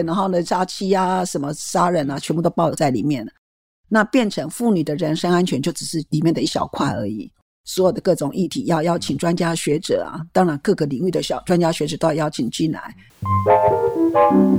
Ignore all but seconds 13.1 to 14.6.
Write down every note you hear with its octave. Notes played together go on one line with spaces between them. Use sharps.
G2 C6
G#4 C5 D#5 F5 A5
G4 A#4
E4
B4 D5 G#5 C6
G3 C4 D4 F#4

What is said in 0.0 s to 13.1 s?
然后呢，诈欺啊、什么杀人啊，全部都包在里面了。那变成妇女的人身安全就只是里面的一小块而已。所有的各种议题要邀请专家学者啊，当然各个领域的小专家学者都要邀请进来。